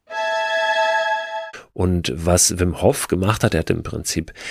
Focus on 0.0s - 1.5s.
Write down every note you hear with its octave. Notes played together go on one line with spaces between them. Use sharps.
E5 A5 G#6